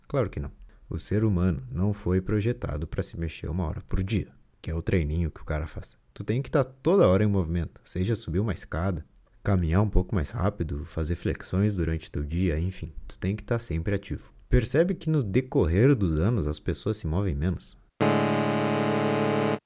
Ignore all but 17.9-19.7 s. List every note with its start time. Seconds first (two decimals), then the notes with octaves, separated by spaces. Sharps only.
18.00 A2 D3 G#3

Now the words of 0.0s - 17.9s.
Claro que não. O ser humano não foi projetado para se mexer uma hora por dia, que é o treininho que o cara faz. Tu tem que estar tá toda hora em movimento, seja subir uma escada, caminhar um pouco mais rápido, fazer flexões durante teu dia, enfim, tu tem que estar tá sempre ativo. Percebe que no decorrer dos anos as pessoas se movem menos?